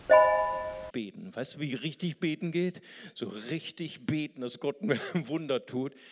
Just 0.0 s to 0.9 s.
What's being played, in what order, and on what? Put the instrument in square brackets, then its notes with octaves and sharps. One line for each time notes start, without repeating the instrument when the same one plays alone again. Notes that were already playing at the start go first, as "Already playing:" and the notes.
[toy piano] C5 D#5 G#5 B5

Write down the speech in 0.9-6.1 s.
beten. Weißt du, wie richtig beten geht? So richtig beten, dass Gott mir ein Wunder tut.